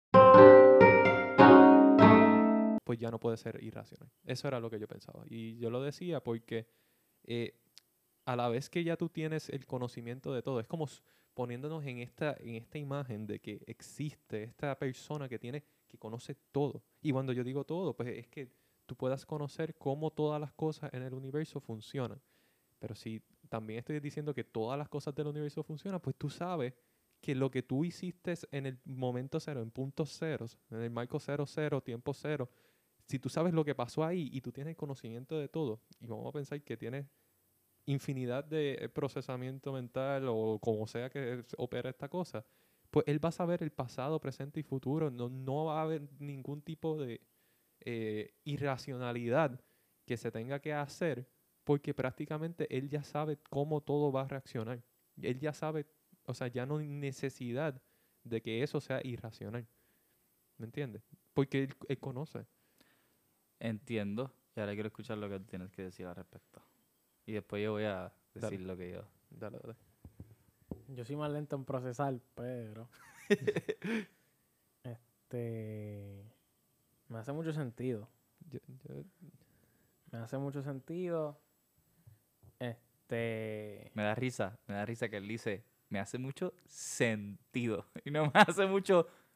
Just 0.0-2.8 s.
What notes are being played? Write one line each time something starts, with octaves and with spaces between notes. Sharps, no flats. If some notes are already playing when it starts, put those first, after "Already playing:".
C4
D4 G4
A#4
F5
G#3 C#4 D#4 F#4
A3 D#4 E5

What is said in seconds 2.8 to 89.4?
pues ya no puede ser irracional. Eso era lo que yo pensaba. Y yo lo decía porque eh, a la vez que ya tú tienes el conocimiento de todo, es como poniéndonos en esta, en esta imagen de que existe esta persona que tiene, que conoce todo. Y cuando yo digo todo, pues es que tú puedas conocer cómo todas las cosas en el universo funcionan. Pero si también estoy diciendo que todas las cosas del universo funcionan, pues tú sabes que lo que tú hiciste en el momento cero, en puntos ceros, en el marco cero, cero, tiempo cero, si tú sabes lo que pasó ahí y tú tienes conocimiento de todo, y vamos a pensar que tienes infinidad de eh, procesamiento mental o como sea que opera esta cosa, pues él va a saber el pasado, presente y futuro. No, no va a haber ningún tipo de eh, irracionalidad que se tenga que hacer porque prácticamente él ya sabe cómo todo va a reaccionar. Él ya sabe, o sea, ya no hay necesidad de que eso sea irracional. ¿Me entiendes? Porque él, él conoce. Entiendo. Y ahora quiero escuchar lo que tú tienes que decir al respecto. Y después yo voy a decir Dale. lo que yo. Dale, dale. Yo soy más lento en procesar, pero. este. Me hace mucho sentido. Yo- yo- Me hace mucho sentido. Este. Me da risa, me da risa que él dice, me hace mucho sentido. Y no me hace mucho